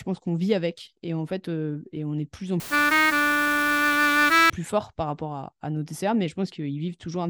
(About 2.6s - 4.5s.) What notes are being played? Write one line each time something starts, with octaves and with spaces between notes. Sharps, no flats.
D4
D#4
D4
E4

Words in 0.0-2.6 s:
Je pense qu'on vit avec et en fait, euh, et on est de plus en